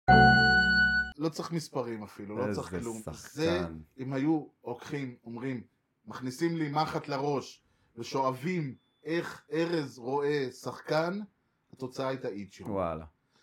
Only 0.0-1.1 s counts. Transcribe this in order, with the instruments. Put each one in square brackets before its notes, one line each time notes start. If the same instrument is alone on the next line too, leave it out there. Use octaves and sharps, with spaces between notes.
[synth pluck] C2 F#3 A3 [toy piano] F#5 [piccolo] F#6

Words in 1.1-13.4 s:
לא צריך מספרים אפילו, לא איזה צריך כלום. שחקן. זה, אם היו לוקחים, אומרים, מכניסים לי מחט לראש ושואבים איך ארז רואה שחקן, התוצאה הייתה איצ'ירו. וואלה.